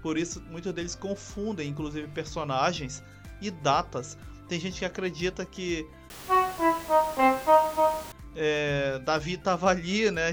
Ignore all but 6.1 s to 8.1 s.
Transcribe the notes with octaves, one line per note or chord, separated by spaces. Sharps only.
F#4
E4
D#4
C4
D#4
D#4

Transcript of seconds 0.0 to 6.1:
Por isso, muitos deles confundem, inclusive, personagens e datas. Tem gente que acredita que